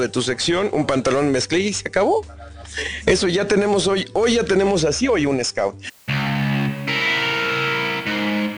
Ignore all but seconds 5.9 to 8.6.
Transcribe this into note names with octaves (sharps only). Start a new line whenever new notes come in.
C#2
E4 A#4
G#2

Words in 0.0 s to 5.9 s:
de tu sección, un pantalón mezclilla y se acabó. Eso ya tenemos hoy, hoy ya tenemos así hoy un scout.